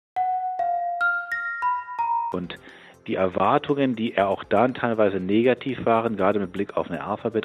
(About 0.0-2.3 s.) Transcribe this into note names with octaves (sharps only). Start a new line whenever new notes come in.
F#5
F5
F6
A#6
B5
A#5